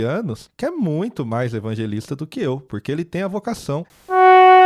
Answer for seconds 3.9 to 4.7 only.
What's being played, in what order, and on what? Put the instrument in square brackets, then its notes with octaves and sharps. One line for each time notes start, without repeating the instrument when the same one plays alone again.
[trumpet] F#4